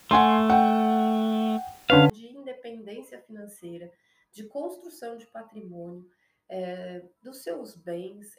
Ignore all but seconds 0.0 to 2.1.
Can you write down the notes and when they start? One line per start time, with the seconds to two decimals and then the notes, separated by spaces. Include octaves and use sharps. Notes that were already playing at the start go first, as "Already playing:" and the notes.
0.11 A3 F#5 G#5 C6
0.50 F#5 G5
1.90 D3 C#4 B4 F5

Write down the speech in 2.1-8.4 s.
de independência financeira, de construção de patrimônio, é, dos seus bens.